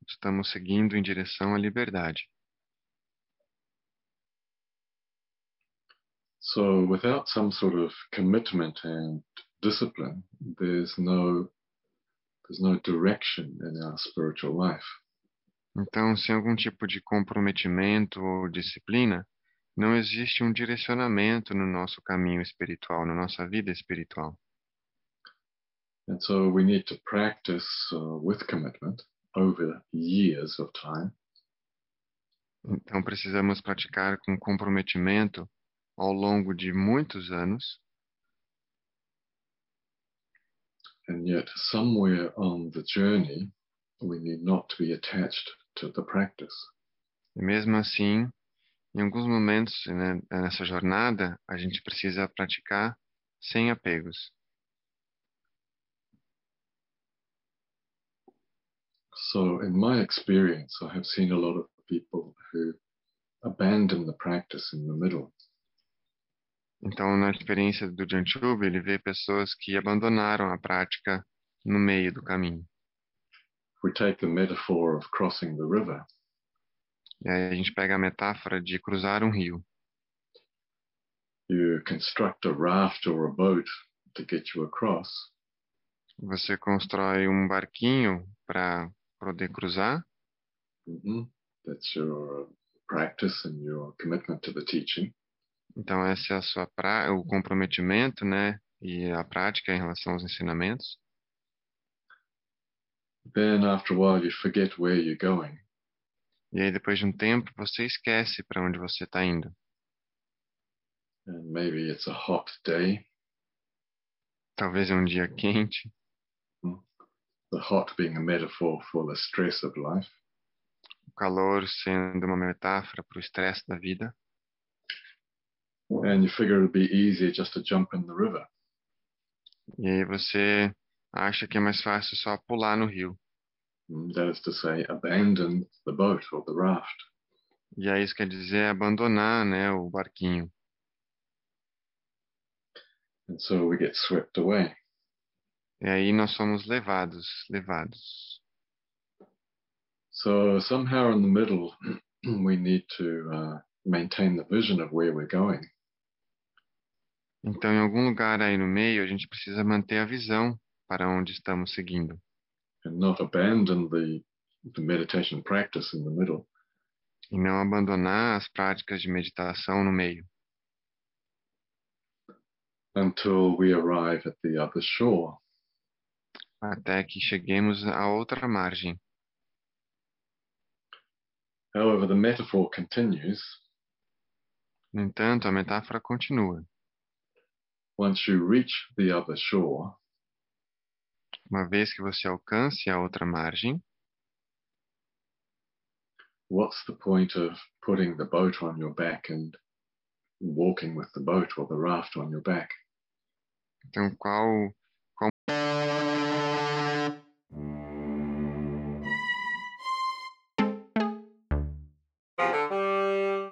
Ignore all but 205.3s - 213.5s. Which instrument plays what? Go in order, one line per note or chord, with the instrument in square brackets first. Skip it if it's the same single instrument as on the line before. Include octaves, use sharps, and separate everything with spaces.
[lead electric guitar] D3 D4
[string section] D2
B5
C6
[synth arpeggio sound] G#3 C4 A4
A3 G#4
D2
[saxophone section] E2 C3 F3
D3
G3